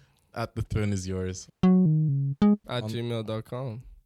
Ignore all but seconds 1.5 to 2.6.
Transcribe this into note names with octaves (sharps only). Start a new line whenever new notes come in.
F#3
D#3
C#3
G#3